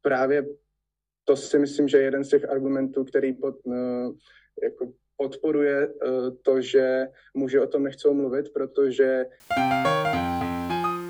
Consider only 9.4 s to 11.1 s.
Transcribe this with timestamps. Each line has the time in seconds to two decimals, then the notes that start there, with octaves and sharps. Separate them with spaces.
9.51 F5
9.57 C3 G5
9.71 F5
9.85 D#3 C#5
10.05 F5
10.13 F2 G5
10.41 F2
10.70 F3 G#5
10.84 D#6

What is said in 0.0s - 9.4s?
právě to si myslím, že je jeden z těch argumentů, který pod, uh, jako podporuje uh, to, že muži o tom nechcou mluvit, protože